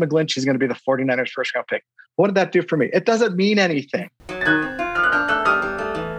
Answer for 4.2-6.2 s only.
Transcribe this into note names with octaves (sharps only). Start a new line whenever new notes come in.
F#3
A6
D#3 F#6 G#6
C4
F4
F3 F6
F#6
D4 F6 G6
A3 E6 F#6
G3 D#6 F6
G3
A3
E3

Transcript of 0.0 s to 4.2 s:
McGlinchey is going to be the 49ers first round pick. What did that do for me? It doesn't mean anything.